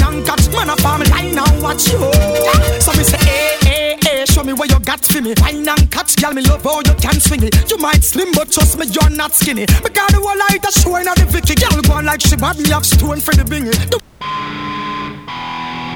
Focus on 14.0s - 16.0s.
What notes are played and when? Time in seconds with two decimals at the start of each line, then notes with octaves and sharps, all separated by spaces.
14.22 D3 G#3
15.28 E2 B2